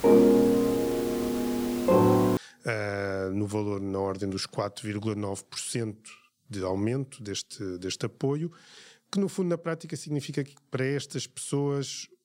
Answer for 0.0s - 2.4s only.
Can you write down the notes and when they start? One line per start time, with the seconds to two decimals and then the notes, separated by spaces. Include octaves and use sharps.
0.03 B2 G#3 C#4 F4 A#4
1.88 A2 F#3 B3 D4 C5